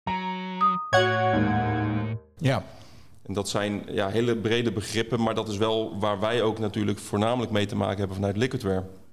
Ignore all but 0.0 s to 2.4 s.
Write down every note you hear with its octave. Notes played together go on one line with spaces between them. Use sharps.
F#3 A#5
D#6
A2 F#4 C#5 F#5 G#6
D#2 G#2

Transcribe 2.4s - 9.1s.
ja. En dat zijn ja, hele brede begrippen, maar dat is wel waar wij ook natuurlijk voornamelijk mee te maken hebben vanuit Liquidware.